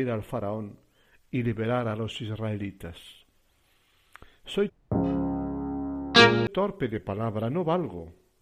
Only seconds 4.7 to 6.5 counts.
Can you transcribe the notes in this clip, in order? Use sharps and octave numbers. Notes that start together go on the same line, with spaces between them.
C#2 C#3 F3
A#2 G#3 A#3 F4 G#4